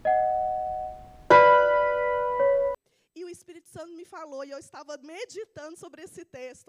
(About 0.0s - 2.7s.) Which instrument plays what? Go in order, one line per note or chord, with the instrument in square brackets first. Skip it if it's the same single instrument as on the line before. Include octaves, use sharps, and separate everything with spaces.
[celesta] D#5 F#5
[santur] B4 B5 [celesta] D5 F6 F#6
[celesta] C#5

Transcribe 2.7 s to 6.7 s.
E o Espírito Santo me falou, e eu estava meditando sobre esse texto.